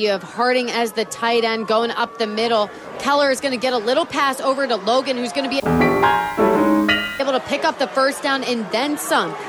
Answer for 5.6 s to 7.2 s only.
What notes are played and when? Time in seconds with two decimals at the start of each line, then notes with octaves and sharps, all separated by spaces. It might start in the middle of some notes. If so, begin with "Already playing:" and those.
5.62 D#1 E2
5.80 A#1 F3 G4 C#6 B6 D7
6.02 G#5 A#5 C6 F6 G6 G#6
6.37 F#3 G3 A3 E4
6.55 G#3 C#4 D#4
6.88 F6 A#6 B6 D#7 F7 F#7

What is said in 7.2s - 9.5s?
able to pick up the first down and then some.